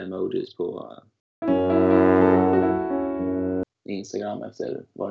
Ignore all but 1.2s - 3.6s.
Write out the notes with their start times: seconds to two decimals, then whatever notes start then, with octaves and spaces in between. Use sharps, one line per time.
1.42 E4
1.48 F#2 C#4
1.70 E4
1.90 E4
2.21 A4
2.33 F#4
2.53 F#4
2.62 E4
2.90 C#4
3.19 F#2